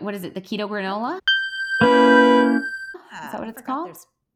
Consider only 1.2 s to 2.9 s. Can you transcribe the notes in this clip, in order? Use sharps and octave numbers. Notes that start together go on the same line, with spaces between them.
G6
A#3 C#4 E4 B4